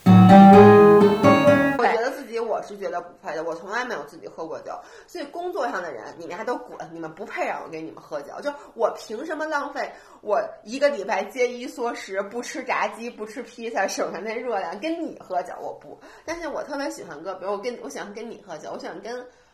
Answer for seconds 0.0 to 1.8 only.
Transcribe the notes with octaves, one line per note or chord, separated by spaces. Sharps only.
A2 F#3 F#4
E3 G3 G4
A2 G#3 G#4
E3
D#2 A3 A4
D#3 C#4 C#5
D#2 C#4 C#5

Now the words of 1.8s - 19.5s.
我觉得自己我是觉得不配的，我从来没有自己喝过酒。所以工作上的人，你们还都滚，你们不配让我给你们喝酒。就我凭什么浪费我一个礼拜节衣缩食，不吃炸鸡，不吃披萨，省下那热量跟你喝酒？我不，但是我特别喜欢跟，比如我跟我喜欢跟你喝酒，我喜欢跟。